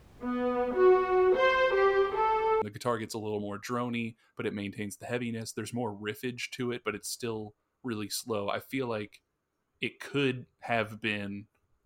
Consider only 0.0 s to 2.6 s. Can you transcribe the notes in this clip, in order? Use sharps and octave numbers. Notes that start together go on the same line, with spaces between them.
B3
F#4
C5
G4
A4